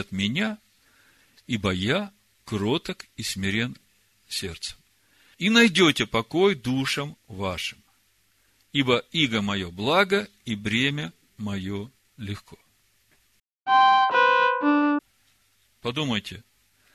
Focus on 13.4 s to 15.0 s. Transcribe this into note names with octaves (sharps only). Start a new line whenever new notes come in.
G5 C6
B4 C5
D4